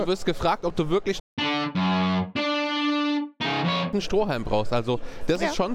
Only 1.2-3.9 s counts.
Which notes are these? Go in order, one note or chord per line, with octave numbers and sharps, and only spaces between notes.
D3 D4
F#2
D4 D5
C#3 D#4
F2 C#5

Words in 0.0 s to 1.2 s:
du wirst gefragt, ob du wirklich